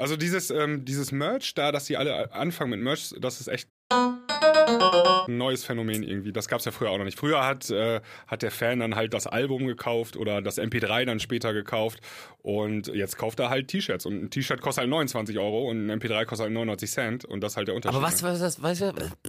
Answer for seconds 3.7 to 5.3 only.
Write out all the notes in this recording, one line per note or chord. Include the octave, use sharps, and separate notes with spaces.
B3
D4
D#4
D#4
A#3
F#3
F3
F#3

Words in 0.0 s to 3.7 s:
Also dieses, ähm, dieses Merch da, dass die alle anfangen mit Merch, das ist echt